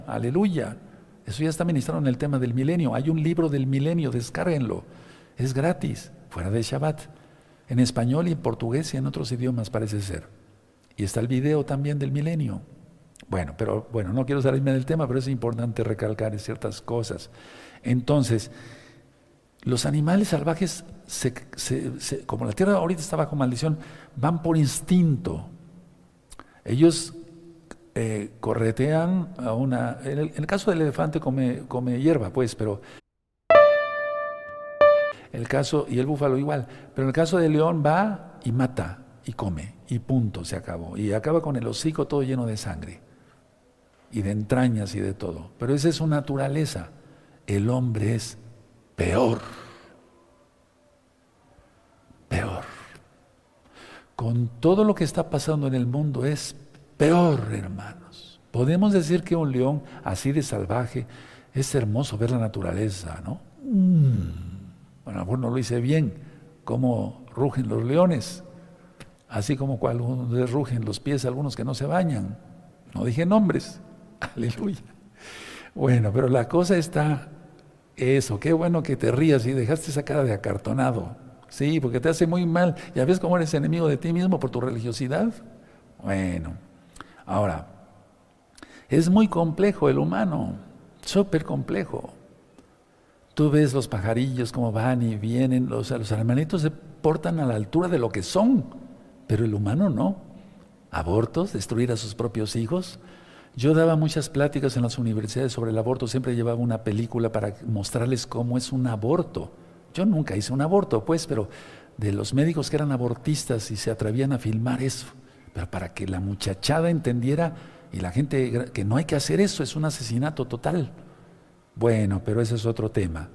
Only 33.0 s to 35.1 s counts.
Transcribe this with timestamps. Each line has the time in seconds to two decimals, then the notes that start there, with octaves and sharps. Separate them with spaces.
33.50 E5
33.55 D5
34.81 D5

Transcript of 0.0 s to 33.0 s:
Aleluya. Eso ya está ministrado en el tema del milenio. Hay un libro del milenio, descárguenlo. Es gratis, fuera de Shabbat en español y en portugués y en otros idiomas parece ser. Y está el video también del milenio. Bueno, pero bueno, no quiero salirme del tema, pero es importante recalcar ciertas cosas. Entonces, los animales salvajes, como la tierra ahorita está bajo maldición, van por instinto. Ellos eh, corretean a una. En el, caso del elefante come, come hierba, pues, pero